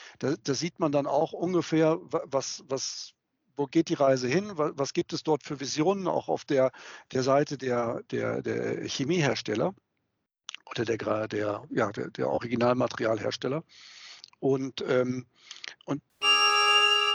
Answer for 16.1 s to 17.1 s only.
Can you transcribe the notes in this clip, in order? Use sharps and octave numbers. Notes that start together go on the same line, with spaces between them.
G#4 D6 E6 F7